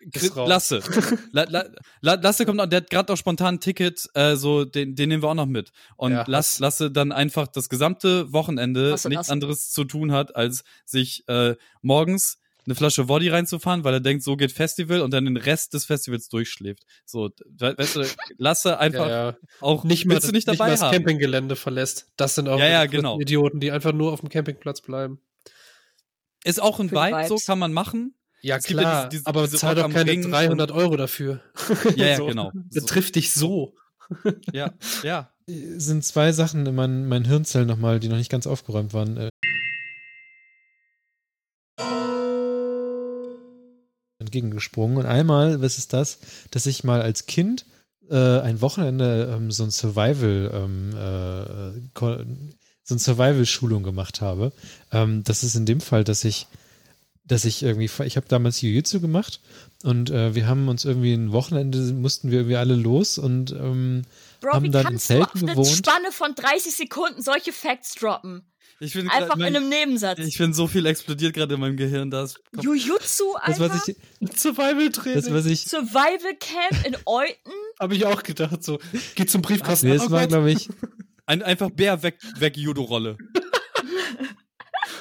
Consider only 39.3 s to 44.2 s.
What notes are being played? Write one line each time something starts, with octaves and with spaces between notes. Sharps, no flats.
A#6 C7 E7 F7
B3 F4 A#4 E5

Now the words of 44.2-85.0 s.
entgegengesprungen. Und einmal, was ist das, dass ich mal als Kind äh, ein Wochenende ähm, so ein Survival, ähm, äh, so ein Survival-Schulung gemacht habe. Ähm, das ist in dem Fall, dass ich, dass ich irgendwie, ich habe damals Jiu-Jitsu gemacht und äh, wir haben uns irgendwie ein Wochenende, mussten wir irgendwie alle los und ähm, Bro, haben wie dann in kannst du Zelten auf eine gewohnt. Spanne von 30 Sekunden solche Facts droppen? Ich bin Einfach grad- in einem Nebensatz. Ich finde, so viel explodiert gerade in meinem Gehirn, da ist Jujutsu, das, Alter. was ich, Survival-Training. das, was ich, Survival Camp in Euten. Habe ich auch gedacht, so, geht zum Briefkasten. nee, Oh das war, Gott. glaube ich, ein, einfach Bär weg, weg Judo-Rolle.